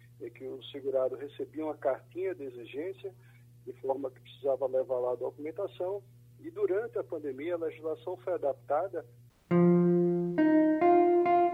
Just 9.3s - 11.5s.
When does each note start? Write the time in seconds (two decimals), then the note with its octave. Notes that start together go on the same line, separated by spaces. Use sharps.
9.51 F3
10.38 D#4
10.81 F4
11.26 F4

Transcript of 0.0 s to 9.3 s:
em que o segurado recebia uma cartinha de exigência, de forma que precisava levar lá a documentação, e durante a pandemia a legislação foi adaptada